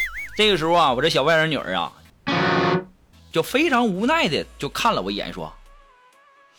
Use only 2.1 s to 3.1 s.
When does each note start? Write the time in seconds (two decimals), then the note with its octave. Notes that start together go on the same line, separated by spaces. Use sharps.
2.28 C#4
2.32 F3
2.36 D#3
2.40 F#3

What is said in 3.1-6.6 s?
就非常无奈的就看了我一眼，说